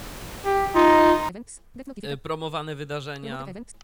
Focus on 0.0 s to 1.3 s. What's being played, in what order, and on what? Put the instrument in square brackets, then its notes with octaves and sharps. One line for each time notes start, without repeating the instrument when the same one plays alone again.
[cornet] G4
[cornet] D#4 [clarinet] F4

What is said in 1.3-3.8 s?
y, promowane wydarzenia. Promoted event.